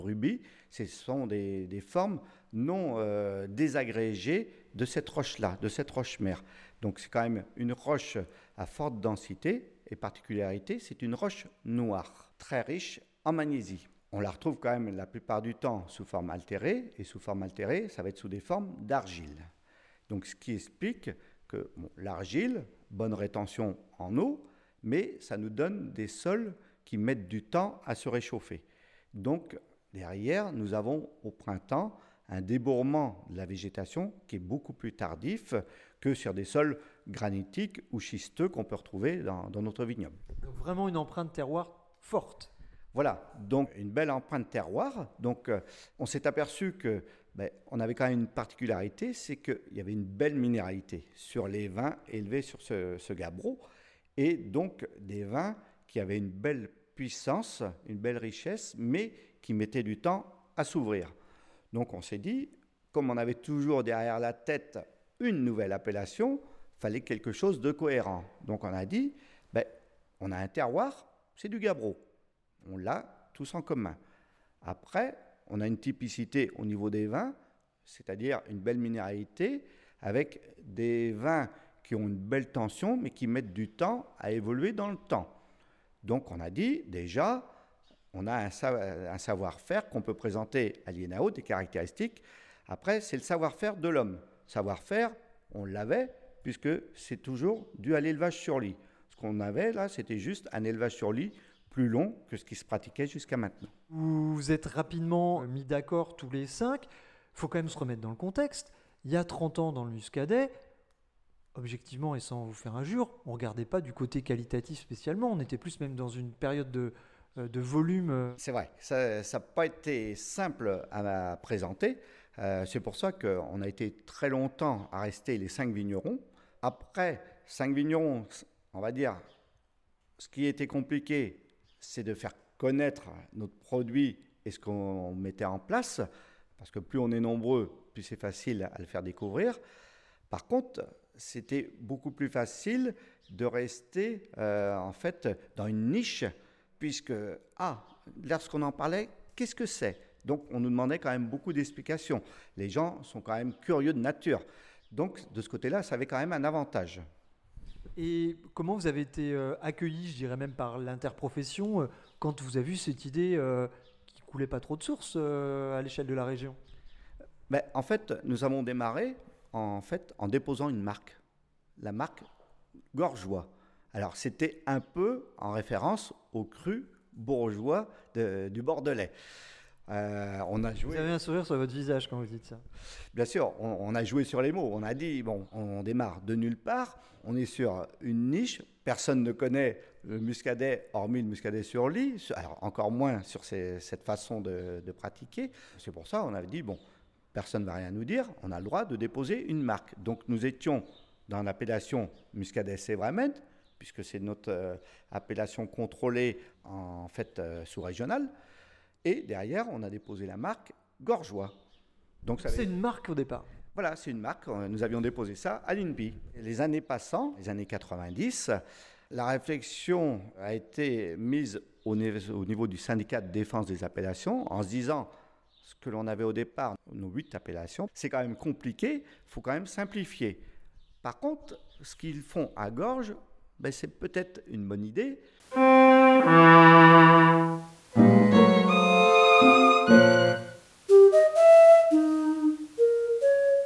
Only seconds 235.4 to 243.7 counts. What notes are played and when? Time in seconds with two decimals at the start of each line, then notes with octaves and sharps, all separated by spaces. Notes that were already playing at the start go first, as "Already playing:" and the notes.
235.55 C4
236.25 E3
237.95 A#2 G3 G#3 D#4 B4
238.32 F#3 A3 A#4 C#5
238.69 A4 C5 F5 D#6
239.41 C4 F#4
239.88 A#2 F3 A#3 C#5 F#6
240.89 G4
241.12 D#5
241.35 E5
241.91 D#4
242.78 A#4
243.22 C#5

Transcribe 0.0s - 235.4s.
rubis, ce sont des, des formes non euh, désagrégées de cette roche-là, de cette roche mère. Donc c'est quand même une roche à forte densité, et particularité, c'est une roche noire, très riche en magnésie. On la retrouve quand même la plupart du temps sous forme altérée, et sous forme altérée, ça va être sous des formes d'argile. Donc ce qui explique que l'argile, bonne rétention en eau, mais ça nous donne des sols qui mettent du temps à se réchauffer. Donc derrière, nous avons au printemps un débourrement de la végétation qui est beaucoup plus tardif que sur des sols granitiques ou schisteux qu'on peut retrouver dans, notre vignoble. Donc vraiment une empreinte terroir forte. Voilà, donc une belle empreinte terroir. Donc euh, on s'est aperçu que ben, on avait quand même une particularité, c'est qu'il y avait une belle minéralité sur les vins élevés sur ce, ce gabbro, et donc des vins qui avaient une belle puissance, une belle richesse, mais qui mettaient du temps à s'ouvrir. Donc on s'est dit, comme on avait toujours derrière la tête une nouvelle appellation, fallait quelque chose de cohérent. Donc on a dit, ben, on a un terroir, c'est du gabbro. On l'a tous en commun. Après, on a une typicité au niveau des vins, c'est-à-dire une belle minéralité, avec des vins qui ont une belle tension, mais qui mettent du temps à évoluer dans le temps. Donc on a dit déjà, on a un, savoir-faire qu'on peut présenter à l'INAO, des caractéristiques. Après, c'est le savoir-faire de l'homme. Savoir-faire, on l'avait, puisque c'est toujours dû à l'élevage sur lit. Ce qu'on avait là, c'était juste un élevage sur lit plus long que ce qui se pratiquait jusqu'à maintenant. Vous êtes rapidement mis d'accord tous les cinq. Il faut quand même se remettre dans le contexte. Il y a 30 ans dans le Muscadet, objectivement et sans vous faire injure, on ne regardait pas du côté qualitatif spécialement. On était plus même dans une période de, de volume. Euh. C'est vrai, ça n'a pas été simple à présenter. Euh, c'est pour ça qu'on a été très longtemps à rester les cinq vignerons. Après, cinq vignerons, on va dire, ce qui était compliqué, c'est de faire connaître notre produit et ce qu'on mettait en place, parce que plus on est nombreux, plus c'est facile à le faire découvrir. Par contre, c'était beaucoup plus facile de rester euh, en fait dans une niche, puisque, ah, lorsqu'on en parlait, qu'est-ce que c'est? Donc on nous demandait quand même beaucoup d'explications. Les gens sont quand même curieux de nature. Donc de ce côté-là, ça avait quand même un avantage. Et comment vous avez été euh, accueilli, je dirais même par l'interprofession, euh, quand vous avez vu cette idée euh, qui coulait pas trop de sources euh, à l'échelle de la région? Ben, en fait, nous avons démarré en, fait, en déposant une marque, la marque Gorgeois. Alors, c'était un peu en référence au cru bourgeois de- du Bordelais. Euh, on a joué. Vous avez un sourire sur votre visage quand vous dites ça. Bien sûr, on, on a joué sur les mots. On a dit, bon, on démarre de nulle part. On est sur une niche. Personne ne connaît le muscadet, hormis le muscadet sur lit. Alors, encore moins sur ces- cette façon de, de pratiquer. C'est pour ça qu'on avait dit, bon, personne ne va rien nous dire. On a le droit de déposer une marque. Donc, nous étions dans l'appellation muscadet Sévramen, puisque c'est notre euh, appellation contrôlée en fait euh, sous-régionale. Et derrière, on a déposé la marque Gorgeois. Donc, C'est avait- une marque au départ. voilà, c'est une marque. Euh, Nous avions déposé ça à l'INPI. Les années passant, les années 90, la réflexion a été mise au niveau, au niveau du syndicat de défense des appellations en se disant ce que l'on avait au départ, nos huit appellations, c'est quand même compliqué, il faut quand même simplifier. Par contre, ce qu'ils font à Gorge, ben, c'est peut-être une bonne idée